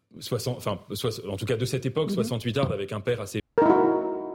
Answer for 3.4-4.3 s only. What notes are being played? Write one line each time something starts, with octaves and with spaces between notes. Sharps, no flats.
D#4 E4 F#4 A#4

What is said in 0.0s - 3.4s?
60, enfin, soix- en tout cas de cette époque, 68 arde, avec un père assez